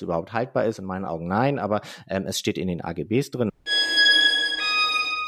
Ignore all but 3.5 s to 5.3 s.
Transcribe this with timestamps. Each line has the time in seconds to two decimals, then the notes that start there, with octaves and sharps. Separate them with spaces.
3.69 G#6
4.60 D#6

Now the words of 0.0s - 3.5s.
überhaupt haltbar ist. In meinen Augen nein, aber ähm, es steht in den AGBs drin.